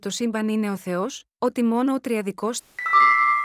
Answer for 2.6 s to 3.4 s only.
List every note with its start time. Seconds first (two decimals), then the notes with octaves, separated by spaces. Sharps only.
2.79 B6
2.86 E6
2.93 D6
3.00 C7